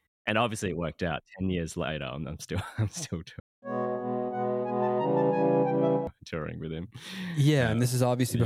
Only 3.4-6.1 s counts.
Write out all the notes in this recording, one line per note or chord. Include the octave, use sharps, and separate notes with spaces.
B2 G#3 B3 C#5
B2 G#3 B3
B2 G#3 B3 F#5
B2 G#3 B3 G#5
A5
C#3 E3 G3 A#5
A5
C#3 E3 G3 G#5
C#3 E3 G3 G5
E5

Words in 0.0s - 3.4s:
and obviously it worked out. Ten years later, I'm, I'm still I'm still